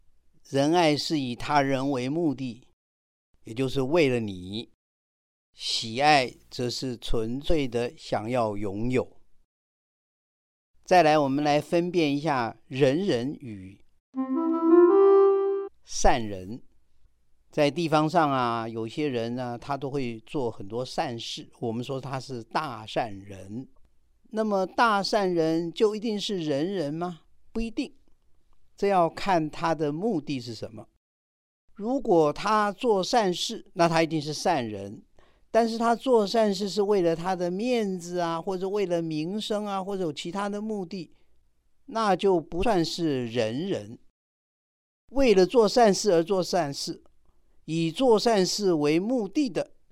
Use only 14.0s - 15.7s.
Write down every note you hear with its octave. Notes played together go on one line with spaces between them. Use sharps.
C4
E4
E4
F4
G4